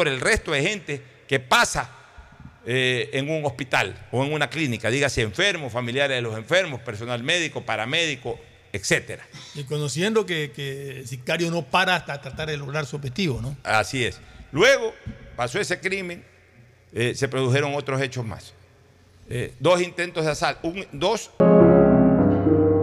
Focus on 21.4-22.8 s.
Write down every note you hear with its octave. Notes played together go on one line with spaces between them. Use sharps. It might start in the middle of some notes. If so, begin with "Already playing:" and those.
Already playing: C3 F3 G#3 C#5
C#2
C3
G2
D#3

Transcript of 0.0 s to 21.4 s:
por el resto de gente que pasa eh, en un hospital o en una clínica, dígase enfermos, familiares de los enfermos, personal médico, paramédico, etcétera. Y conociendo que, que el sicario no para hasta tratar de lograr su objetivo, ¿no? Así es. Luego pasó ese crimen, eh, se produjeron otros hechos más. Eh, dos intentos de asalto, un, dos,